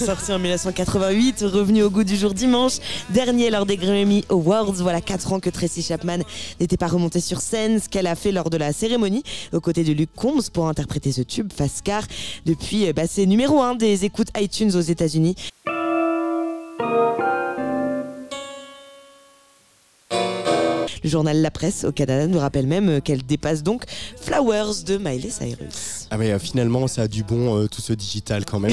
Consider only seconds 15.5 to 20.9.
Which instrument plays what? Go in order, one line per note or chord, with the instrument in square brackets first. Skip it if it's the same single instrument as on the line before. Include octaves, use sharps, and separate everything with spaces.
[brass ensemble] E4 [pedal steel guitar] D5 E5 F5
[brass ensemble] C3 D#3 A#3 [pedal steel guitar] A#4 D#6
[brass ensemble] C#4 G5 [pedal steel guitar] F4 B4 F6
[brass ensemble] F#1 [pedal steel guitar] C4 D5
[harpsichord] C#4
A#2 F#3 F4 B4
E2 A#2 C#3 A3 D#4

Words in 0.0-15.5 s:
sortie en 1988, revenue au goût du jour dimanche, dernier lors des Grammy Awards. Voilà 4 ans que Tracy Chapman n'était pas remontée sur scène, ce qu'elle a fait lors de la cérémonie, aux côtés de Luke Combs pour interpréter ce tube, Fast Car. Depuis, euh, bah, c'est numéro 1 des écoutes iTunes aux États-Unis.